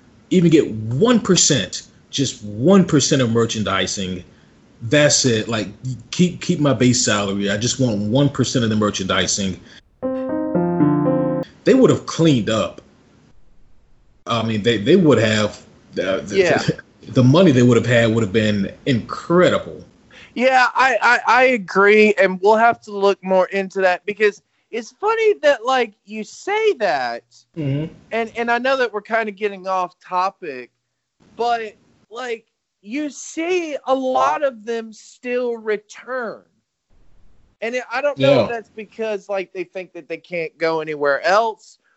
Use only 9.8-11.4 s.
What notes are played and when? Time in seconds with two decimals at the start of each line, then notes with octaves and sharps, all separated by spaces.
10.03 C4
10.29 D#4
10.55 F3
10.80 D3
11.05 C4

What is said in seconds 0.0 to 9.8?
even get one percent, just one percent of merchandising, that's it. Like, keep keep my base salary. I just want one percent of the merchandising.